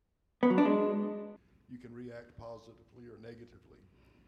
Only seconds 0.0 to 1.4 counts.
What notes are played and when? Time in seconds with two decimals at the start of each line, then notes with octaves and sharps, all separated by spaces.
0.43 B3
0.50 F#3
0.58 D4
0.65 G#3